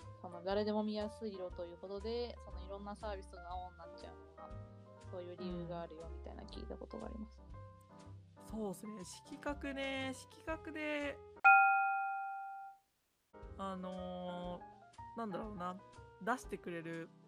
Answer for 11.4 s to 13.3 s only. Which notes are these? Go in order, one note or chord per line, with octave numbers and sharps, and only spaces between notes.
G5 F6 D#7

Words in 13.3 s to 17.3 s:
あのーなんだろうな出してくれる